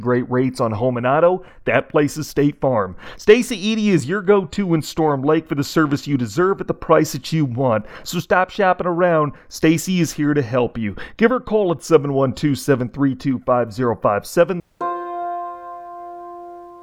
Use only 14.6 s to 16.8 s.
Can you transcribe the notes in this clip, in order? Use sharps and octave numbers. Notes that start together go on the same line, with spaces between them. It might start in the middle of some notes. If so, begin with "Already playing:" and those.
F4 C5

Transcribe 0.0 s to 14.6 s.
great rates on home and auto? That place is State Farm. Stacy Eady is your go-to in Storm Lake for the service you deserve at the price that you want. So stop shopping around. Stacy is here to help you. Give her a call at 712-732-5057.